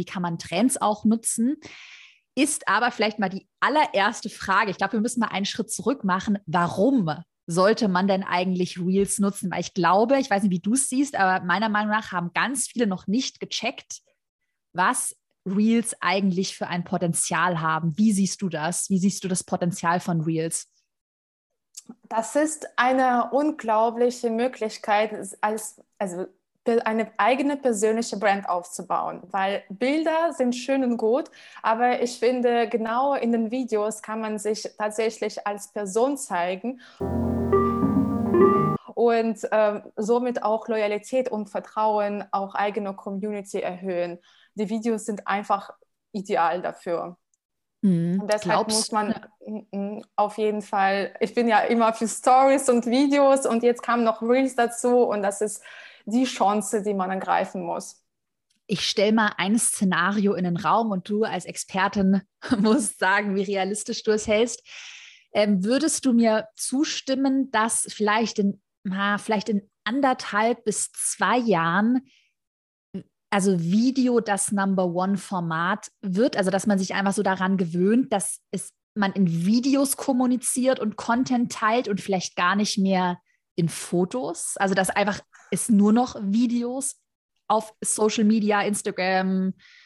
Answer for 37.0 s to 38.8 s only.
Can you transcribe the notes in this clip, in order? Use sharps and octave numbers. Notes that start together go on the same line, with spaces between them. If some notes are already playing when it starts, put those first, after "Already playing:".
Already playing: F2 C3 G3
A#3
G3
C3
A#3 G4
G3
G#2
G#2
A#3
G3
F4
G#3 G4
D#3